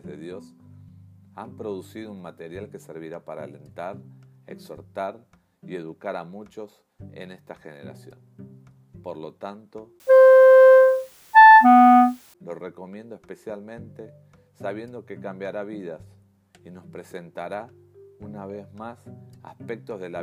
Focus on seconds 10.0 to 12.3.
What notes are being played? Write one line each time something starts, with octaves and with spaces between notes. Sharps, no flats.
C5
A5
B3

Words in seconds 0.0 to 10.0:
de Dios han producido un material que servirá para alentar, exhortar y educar a muchos en esta generación. Por lo tanto,